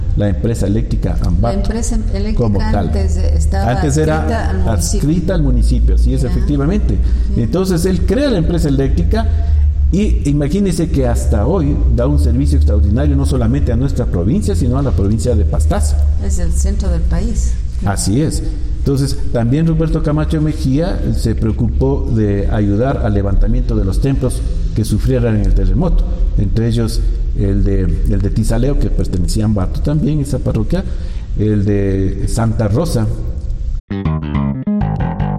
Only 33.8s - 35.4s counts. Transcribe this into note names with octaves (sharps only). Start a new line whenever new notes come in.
G2
D#2
D2
C#2
C3
G#3
G#1
E1
G1